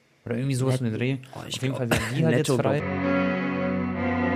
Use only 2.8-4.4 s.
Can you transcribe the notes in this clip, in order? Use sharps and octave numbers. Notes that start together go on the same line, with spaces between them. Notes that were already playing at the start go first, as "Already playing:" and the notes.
Already playing: F#2 C#3 F#3 B3
C#4
F#2 F3 B3